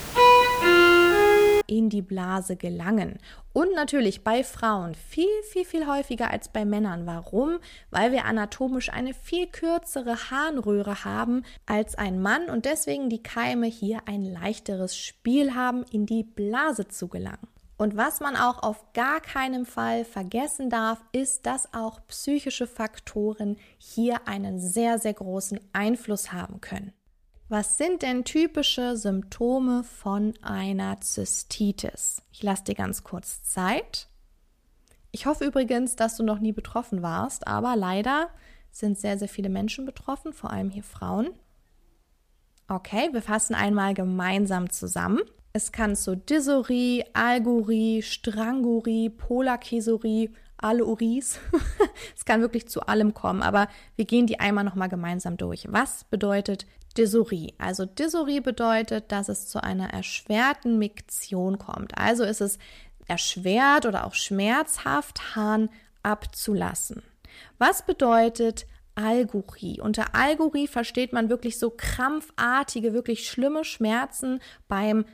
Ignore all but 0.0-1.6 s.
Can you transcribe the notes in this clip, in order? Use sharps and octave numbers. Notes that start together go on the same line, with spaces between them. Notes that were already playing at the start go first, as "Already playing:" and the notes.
B4
F4
G#4